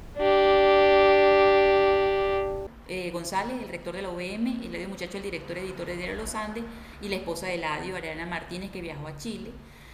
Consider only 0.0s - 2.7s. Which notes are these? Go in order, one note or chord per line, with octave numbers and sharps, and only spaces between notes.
D4 G4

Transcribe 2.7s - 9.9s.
eh, González, el rector de la UVM, Eladio Muchacho, el director editor de Diario Los Andes, y la esposa de Eladio, Ariana Martínez, que viajó a Chile,